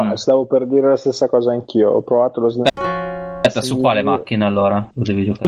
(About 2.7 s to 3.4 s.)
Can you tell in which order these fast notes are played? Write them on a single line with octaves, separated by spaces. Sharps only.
C#4 F#4 F3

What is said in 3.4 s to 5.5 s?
Aspetta, su quale Mini- macchina allora lo devi giocare?